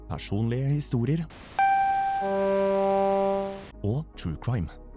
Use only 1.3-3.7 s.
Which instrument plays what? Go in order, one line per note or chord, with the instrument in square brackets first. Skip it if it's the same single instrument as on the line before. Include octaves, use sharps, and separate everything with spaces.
[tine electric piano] G5
[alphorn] G3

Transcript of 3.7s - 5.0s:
og true crime.